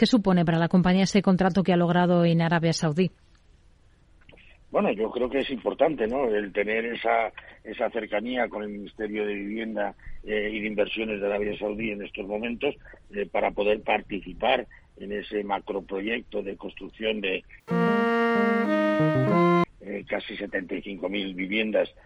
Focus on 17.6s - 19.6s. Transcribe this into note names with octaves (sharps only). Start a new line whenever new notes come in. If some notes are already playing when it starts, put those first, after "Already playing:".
F3 A#3
G#3
G#3
D#4
D#3
C3
G#3
F3 F4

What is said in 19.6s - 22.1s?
eh, casi 75.000 viviendas